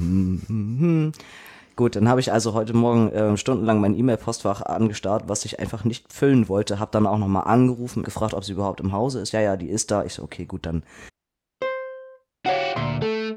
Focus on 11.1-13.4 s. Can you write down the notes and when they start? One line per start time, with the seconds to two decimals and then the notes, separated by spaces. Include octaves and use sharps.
11.62 C5
12.46 F#4 G4 C#5 F5 F#5
12.76 D2 A#2 E5 C6
13.02 A3 A4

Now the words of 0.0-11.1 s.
Gut, dann habe ich also heute Morgen äh, stundenlang mein E-Mail-Postfach angestarrt, was ich einfach nicht füllen wollte. Habe dann auch nochmal angerufen, gefragt, ob sie überhaupt im Hause ist. Ja, ja, die ist da. Ich so, okay, gut, dann